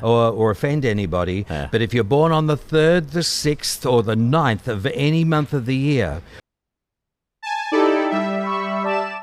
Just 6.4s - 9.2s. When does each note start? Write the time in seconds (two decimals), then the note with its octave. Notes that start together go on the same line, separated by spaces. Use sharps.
7.43 G#5 A5
7.72 D#4 E4 G4 A4 D5
8.10 G3 E5
8.44 B5 C#6 E6
8.83 D5 A5 E7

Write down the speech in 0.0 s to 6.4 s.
or, or offend anybody. Yeah. But if you're born on the third, the sixth, or the ninth of any month of the year,